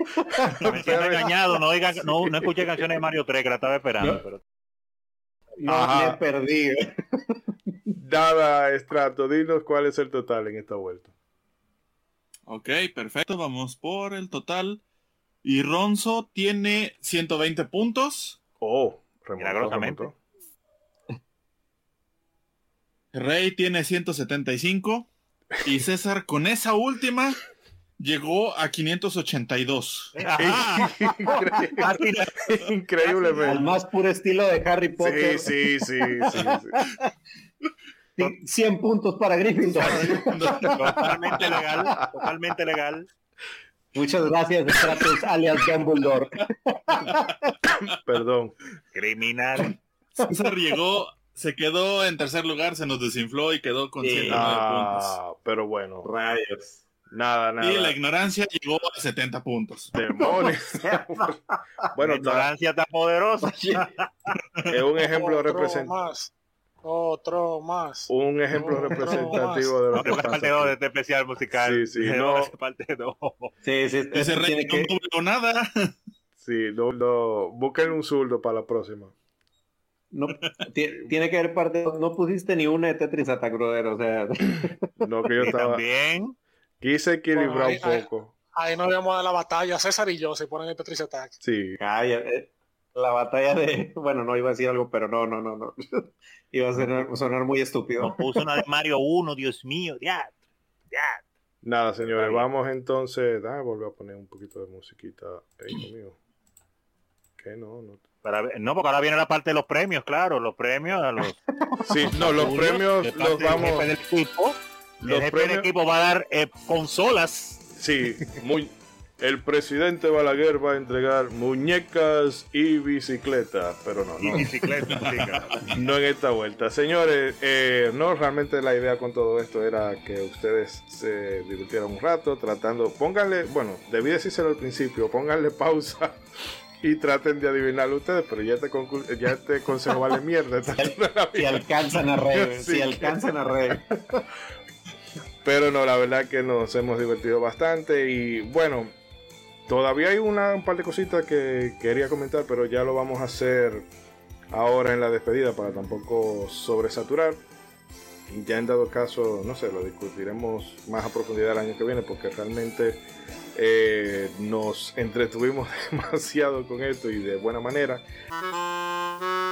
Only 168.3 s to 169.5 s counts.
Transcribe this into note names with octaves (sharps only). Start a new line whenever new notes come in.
E3
F#3
F3
F#3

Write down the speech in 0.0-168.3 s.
Me siento engañado. No, oiga, no, no escuché canciones de Mario 3 que la estaba esperando. Pero... No me perdí. Nada, Estrato, dinos cuál es el total en esta vuelta. Ok, perfecto. Vamos por el total. Y Ronzo tiene 120 puntos. Oh, Milagrosamente. Rey tiene 175. Y César con esa última llegó a 582. Ajá. Casi no- Al más puro estilo de Harry Potter. Sí, sí, sí, sí, sí. Sí, 100 puntos para Gryffindor. Totalmente legal. Totalmente legal. Muchas gracias, Stratos, alias Dumbledore. Perdón. Criminal. César llegó, se quedó en tercer lugar, se nos desinfló y quedó con 109 puntos. Ah, pero bueno, Rayos. nada, Y la nada. ignorancia llegó a 70 puntos. Demonios. bueno, La ignorancia tan poderosa. es un ejemplo Otro representativo. más. Otro más. Un ejemplo Otro representativo de lo No, que parte pasa. 2 de este especial musical. Sí, sí, no. Parte 2. Sí, sí, Ese Rey tiene no que, nada. Sí, no, no, busquen un zurdo para la próxima. No, ti- tiene que haber parte. No pusiste ni una de Tetris Attack, brother. O sea, No, que yo estaba. también. Quise equilibrar Bueno, ahí- un poco. Ahí nos vemos de la batalla. César y yo se ponen el Tetris Attack. Sí. calla. eh, La batalla de. Bueno, no iba a decir algo, pero no, no, no, no. Iba a sonar, sonar muy Nos estúpido. puso una de Mario 1, Dios mío. Ya. Ya. Nada, señores, vamos entonces. Ah, volver a poner un poquito de musiquita. Ey, hijo mío. ¿Qué no? no. Para no, porque ahora viene la parte de los premios, claro. Los premios a los. Sí, no, los premios los vamos. jefe del equipo. Los el jefe premios- del equipo va a dar eh, consolas. Sí, muy. El presidente Balaguer va a entregar muñecas y bicicletas, pero no, Y no, bicicletas, sí, claro. no en esta vuelta. Señores, eh, no, realmente la idea con todo esto era que ustedes se divirtieran un rato tratando, pónganle, bueno, debí decírselo al principio, pónganle pausa y traten de adivinarlo ustedes, pero ya este, ya este consejo vale mierda. Si alcanzan a reír, Sí. si alcanzan a reír. Pero no, la verdad que nos hemos divertido bastante y bueno, todavía hay una, un par de cositas que quería comentar, pero ya lo vamos a hacer ahora en la despedida para tampoco sobresaturar. Ya en dado caso, no sé, lo discutiremos más a profundidad el año que viene porque realmente eh, nos entretuvimos demasiado con esto y de buena manera.